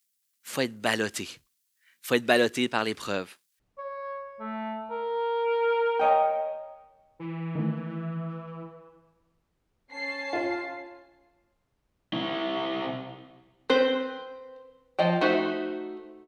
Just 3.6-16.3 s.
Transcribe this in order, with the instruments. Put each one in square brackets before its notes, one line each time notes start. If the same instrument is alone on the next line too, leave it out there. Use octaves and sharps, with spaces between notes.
[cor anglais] C#5
A3
A#4
[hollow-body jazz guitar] C#5 D#5 G5
[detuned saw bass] E3
[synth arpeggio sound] D#3 A3
[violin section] C#4 A5 C7
[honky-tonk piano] F4
[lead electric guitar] C3 E4
[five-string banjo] C4 B4 C5
F3 D#5 G5
A3 D#4 F#4 C5 E5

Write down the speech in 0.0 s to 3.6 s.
faut être ballotté. faut être ballotté par l'épreuve.